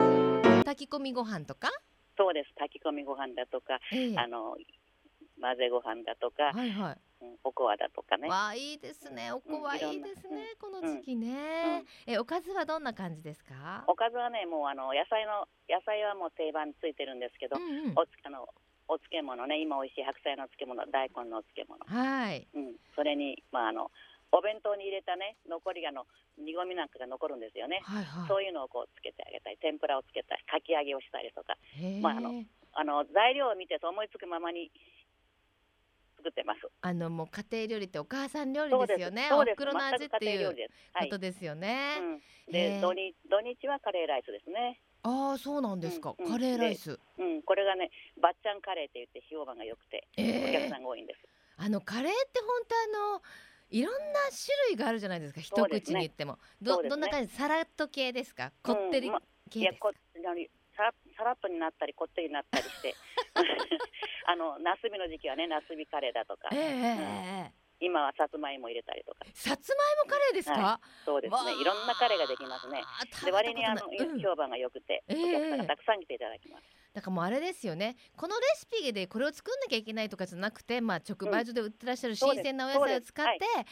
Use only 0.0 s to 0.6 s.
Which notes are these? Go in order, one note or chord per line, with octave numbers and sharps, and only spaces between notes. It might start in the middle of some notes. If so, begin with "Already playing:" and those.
Already playing: C3 F#3 C4 D#4 A4
A2 F#3 A#3